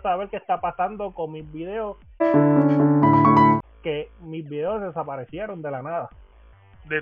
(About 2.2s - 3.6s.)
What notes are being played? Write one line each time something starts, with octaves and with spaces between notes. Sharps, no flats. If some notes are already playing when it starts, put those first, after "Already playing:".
Already playing: E4 D5
D3
C#4
D3
A2 B5
B5
A2 C#6
B5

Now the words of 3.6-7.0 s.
que mis videos desaparecieron de la nada. De